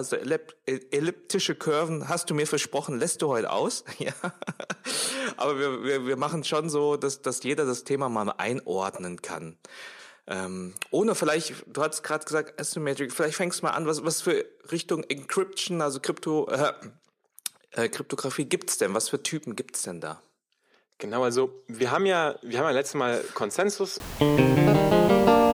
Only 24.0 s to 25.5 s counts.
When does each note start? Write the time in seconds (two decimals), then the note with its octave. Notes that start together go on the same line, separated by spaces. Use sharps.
24.21 D3
24.38 C3 D#3
24.57 D3 F3
24.67 G#3
24.74 D#3 G3
24.91 F3 G#3
25.09 G3 A#3
25.27 A#3 D4